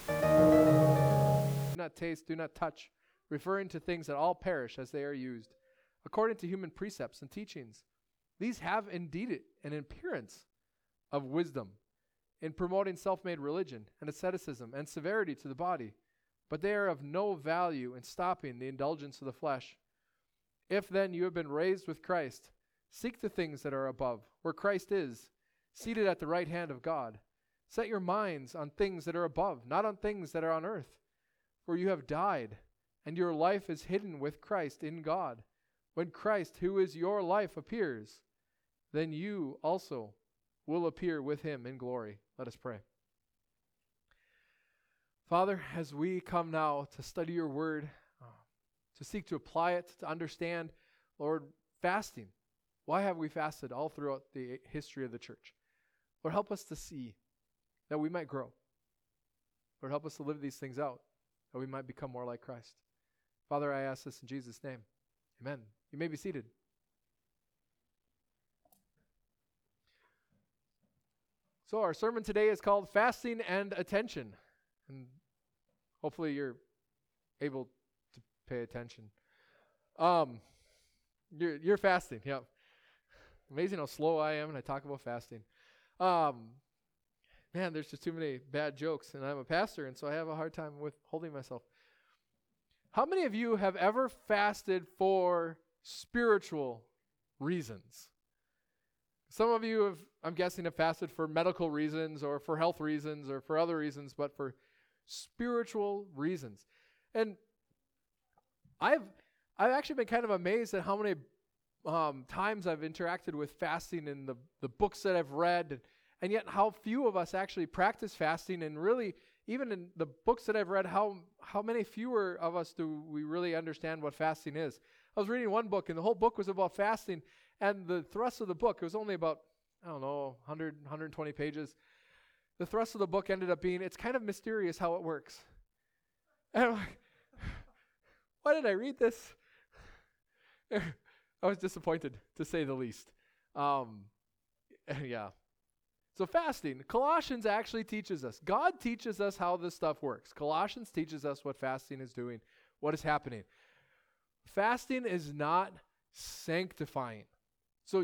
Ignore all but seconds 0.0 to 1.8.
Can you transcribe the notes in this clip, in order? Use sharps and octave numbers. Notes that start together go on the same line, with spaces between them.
D#2 D5
D#2 D#5
F1
F1 E5
C#3 D#5
C#3
D#5
F2 D5
G#3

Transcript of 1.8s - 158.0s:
not taste, do not touch, referring to things that all perish as they are used, according to human precepts and teachings. These have indeed an appearance of wisdom in promoting self made religion and asceticism and severity to the body, but they are of no value in stopping the indulgence of the flesh. If then you have been raised with Christ, seek the things that are above, where Christ is, seated at the right hand of God. Set your minds on things that are above, not on things that are on earth. For you have died, and your life is hidden with Christ in God. When Christ, who is your life, appears, then you also will appear with him in glory. Let us pray. Father, as we come now to study your word, uh, to seek to apply it, to understand, Lord, fasting. Why have we fasted all throughout the history of the church? Lord, help us to see that we might grow. Lord, help us to live these things out, that we might become more like Christ. Father, I ask this in Jesus' name. Amen. You may be seated. So, our sermon today is called Fasting and Attention. And hopefully, you're able to pay attention. Um, you're, you're fasting, yep. Amazing how slow I am and I talk about fasting. Um, man, there's just too many bad jokes, and I'm a pastor, and so I have a hard time with holding myself. How many of you have ever fasted for spiritual reasons? Some of you have, I'm guessing, have fasted for medical reasons or for health reasons or for other reasons, but for spiritual reasons. And I've I've actually been kind of amazed at how many um, times I've interacted with fasting in the, the books that I've read, and, and yet how few of us actually practice fasting, and really, even in the books that I've read, how how many fewer of us do we really understand what fasting is? I was reading one book, and the whole book was about fasting, and the thrust of the book, it was only about, I don't know, 100, 120 pages. The thrust of the book ended up being it's kind of mysterious how it works. And I'm like, why did I read this? I was disappointed, to say the least. Um, yeah. So, fasting, Colossians actually teaches us. God teaches us how this stuff works. Colossians teaches us what fasting is doing, what is happening. Fasting is not sanctifying. So,